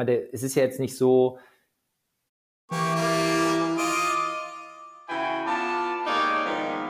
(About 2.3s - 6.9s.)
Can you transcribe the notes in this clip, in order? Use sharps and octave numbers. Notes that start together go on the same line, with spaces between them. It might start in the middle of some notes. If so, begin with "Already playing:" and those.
E3 A#3 G4 C#6
G3 A#3
F4 D#5 D6
C#3 E3 E4 F#4 G5 G#5
B3 F4 D5 A5
G#3 A#3 D#4 G4 C#5 D5
G#2 D#3 F3 A#3 B3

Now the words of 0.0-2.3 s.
Es ist ja jetzt nicht so,